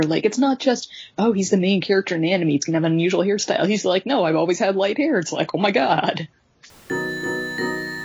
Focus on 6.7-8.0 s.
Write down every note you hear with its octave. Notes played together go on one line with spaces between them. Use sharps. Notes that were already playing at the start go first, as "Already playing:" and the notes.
D#3 F#3 B3 D#4 A6
D#3 F#3 B3 D#4 A6
D#3 F#3 B3 D#4 A#6